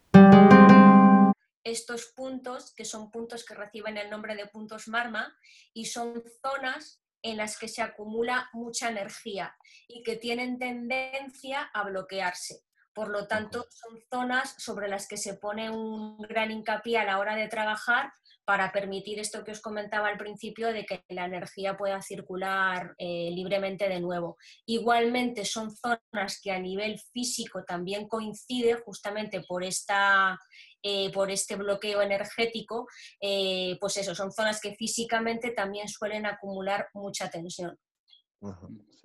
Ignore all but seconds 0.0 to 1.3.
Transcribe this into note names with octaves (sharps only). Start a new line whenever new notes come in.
G3
G#3
C4
C4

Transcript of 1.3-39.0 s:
estos puntos, que son puntos que reciben el nombre de puntos marma, y son zonas en las que se acumula mucha energía y que tienen tendencia a bloquearse. Por lo tanto, son zonas sobre las que se pone un gran hincapié a la hora de trabajar para permitir esto que os comentaba al principio de que la energía pueda circular eh, libremente de nuevo. Igualmente son zonas que a nivel físico también coincide justamente por, esta, eh, por este bloqueo energético, eh, pues eso, son zonas que físicamente también suelen acumular mucha tensión.